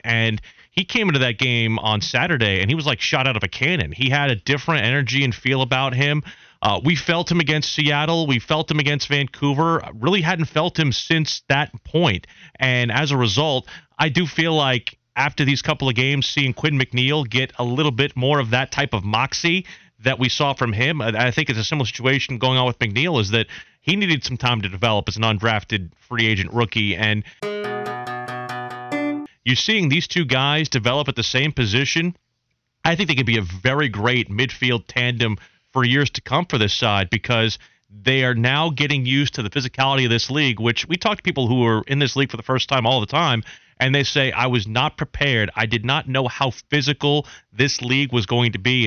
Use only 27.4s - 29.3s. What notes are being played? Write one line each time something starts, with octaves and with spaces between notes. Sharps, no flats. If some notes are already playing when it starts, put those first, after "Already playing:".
G#3
B2
B2
B2
B2
B2
B2
D4